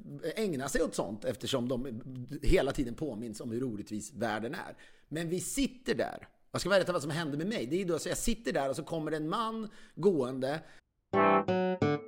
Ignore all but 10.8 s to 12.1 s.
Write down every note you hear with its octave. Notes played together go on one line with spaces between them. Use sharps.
G2 E3 G3 A3 C4
F#3
D3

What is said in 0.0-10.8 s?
ägna sig åt sånt eftersom de hela tiden påminns om hur orättvis världen är. Men vi sitter där. Jag ska berätta vad som hände med mig. Det är då så jag sitter där och så kommer en man gående